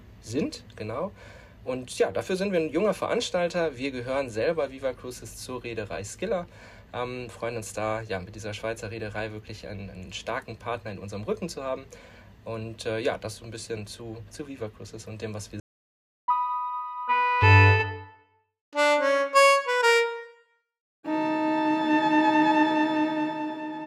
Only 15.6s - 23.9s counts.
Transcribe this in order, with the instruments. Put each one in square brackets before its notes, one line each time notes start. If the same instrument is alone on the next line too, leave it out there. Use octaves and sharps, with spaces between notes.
[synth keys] B5 D#6
[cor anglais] B4
[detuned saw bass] G2 [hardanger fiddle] A4
[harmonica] D4
C#4
C#5
B4
A#4
[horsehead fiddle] D#4 A5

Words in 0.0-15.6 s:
sind, genau. Und ja, dafür sind wir ein junger Veranstalter. Wir gehören selber Viva Cruises zur Reederei Skiller. Ähm, freuen uns da, ja, mit dieser Schweizer Reederei wirklich einen, einen starken Partner in unserem Rücken zu haben. Und äh, ja, das so ein bisschen zu, zu Viva Cruises und dem, was wir